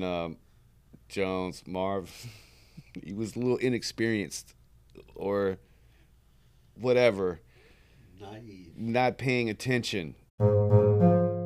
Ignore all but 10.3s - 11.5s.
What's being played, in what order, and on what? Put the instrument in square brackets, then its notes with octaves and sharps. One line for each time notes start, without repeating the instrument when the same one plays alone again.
[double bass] G#2
G#2
F3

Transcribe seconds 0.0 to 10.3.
um, Jones Marv, he was a little inexperienced, or whatever, Naive. not paying attention.